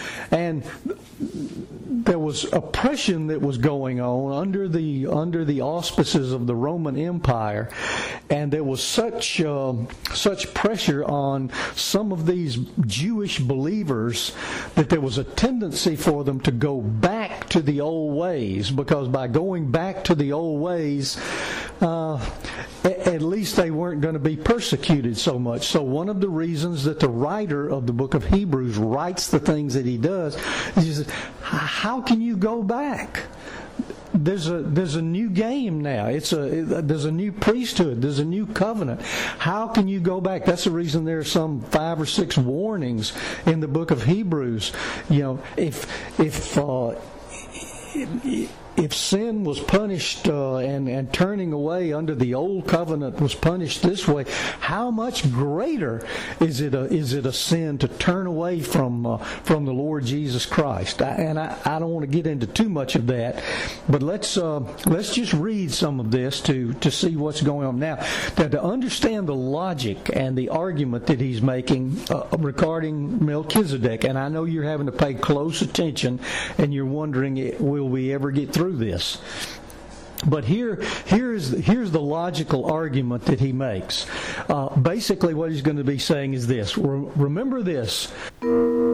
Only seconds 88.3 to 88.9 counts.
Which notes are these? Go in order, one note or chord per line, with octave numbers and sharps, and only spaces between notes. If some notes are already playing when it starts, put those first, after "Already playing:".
B3 E4 A#4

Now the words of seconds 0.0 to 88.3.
and there was oppression that was going on under the under the auspices of the Roman Empire, and there was such uh, such pressure on some of these Jewish believers that there was a tendency for them to go back to the old ways because by going back to the old ways. Uh, at least they weren't going to be persecuted so much. So one of the reasons that the writer of the book of Hebrews writes the things that he does is he says, how can you go back? There's a there's a new game now. It's a there's a new priesthood. There's a new covenant. How can you go back? That's the reason there are some five or six warnings in the book of Hebrews. You know, if if uh, if sin was punished uh, and and turning away under the old covenant was punished this way, how much greater is it a is it a sin to turn away from uh, from the Lord Jesus Christ? I, and I, I don't want to get into too much of that, but let's uh, let's just read some of this to to see what's going on now. Now to understand the logic and the argument that he's making uh, regarding Melchizedek, and I know you're having to pay close attention, and you're wondering, will we ever get through this? But here, here's here's the logical argument that he makes. Uh, basically, what he's going to be saying is this: Remember this,